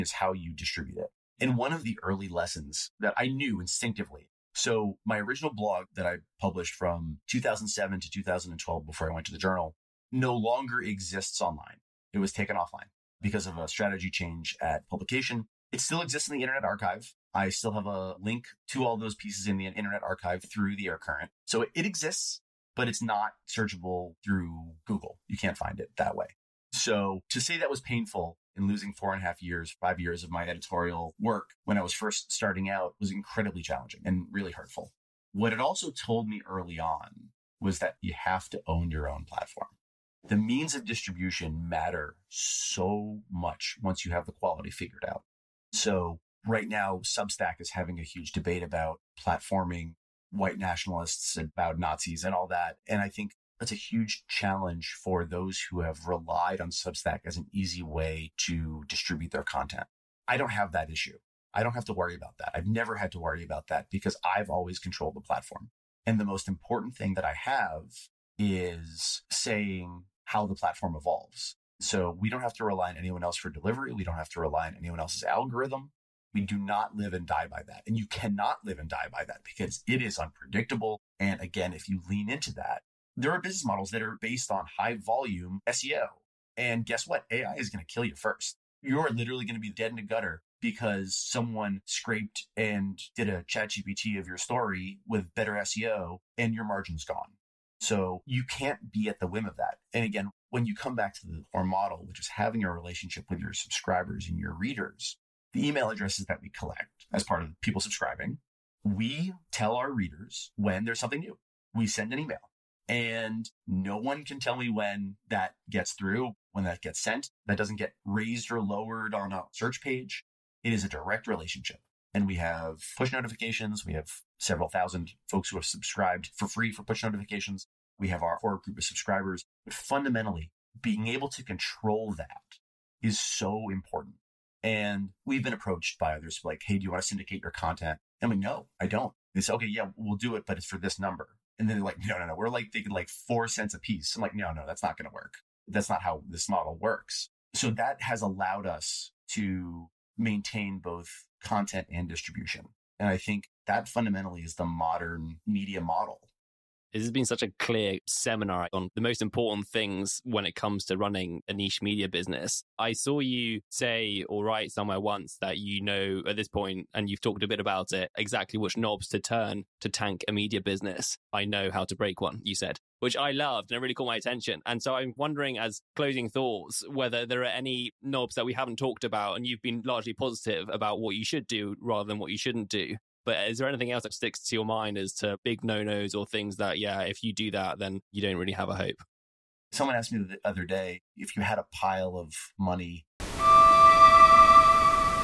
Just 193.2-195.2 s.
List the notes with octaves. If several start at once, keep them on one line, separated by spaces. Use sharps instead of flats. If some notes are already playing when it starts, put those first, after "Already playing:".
E5 D6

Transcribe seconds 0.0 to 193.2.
is how you distribute it. And one of the early lessons that I knew instinctively. So my original blog that I published from 2007 to 2012 before I went to the journal no longer exists online. It was taken offline because of a strategy change at publication. It still exists in the Internet Archive. I still have a link to all those pieces in the Internet Archive through the Air Current. So it exists, but it's not searchable through Google. You can't find it that way. So to say that was painful in losing four and a half years, five years of my editorial work when I was first starting out was incredibly challenging and really hurtful. What it also told me early on was that you have to own your own platform. The means of distribution matter so much once you have the quality figured out. So right now, Substack is having a huge debate about platforming white nationalists and about Nazis and all that. And I think that's a huge challenge for those who have relied on Substack as an easy way to distribute their content. I don't have that issue. I don't have to worry about that. I've never had to worry about that because I've always controlled the platform. And the most important thing that I have is saying how the platform evolves. So we don't have to rely on anyone else for delivery. We don't have to rely on anyone else's algorithm. We do not live and die by that. And you cannot live and die by that because it is unpredictable. And again, if you lean into that, there are business models that are based on high volume SEO. And guess what? AI is going to kill you first. You're literally going to be dead in the gutter because someone scraped and did a ChatGPT of your story with better SEO and your margin's gone. So you can't be at the whim of that. And again, when you come back to the core model, which is having a relationship with your subscribers and your readers, the email addresses that we collect as part of people subscribing, we tell our readers when there's something new. We send an email. And no one can tell me when that gets through, when that gets sent. That doesn't get raised or lowered on a search page. It is a direct relationship. And we have push notifications. We have several thousand folks who have subscribed for free for push notifications. We have our core group of subscribers. But fundamentally, being able to control that is so important. And we've been approached by others like, Hey, do you want to syndicate your content? I'm like, no, I don't. They say, okay, yeah, we'll do it, but it's for this number. And then they're like, no, no, no, we're like thinking like four cents a piece. I'm like, no, no, that's not going to work. That's not how this model works. So that has allowed us to maintain both content and distribution. And I think that fundamentally is the modern media model. This has been such a clear seminar on the most important things when it comes to running a niche media business. I saw you say or write somewhere once that you know at this point, and you've talked a bit about it, exactly which knobs to turn to tank a media business. I know how to break one, you said, which I loved and it really caught my attention. And so I'm wondering, as closing thoughts, whether there are any knobs that we haven't talked about and you've been largely positive about what you should do rather than what you shouldn't do. But is there anything else that sticks to your mind as to big no nos or things that, yeah, if you do that, then you don't really have a hope? Someone asked me the other day if you had a pile of money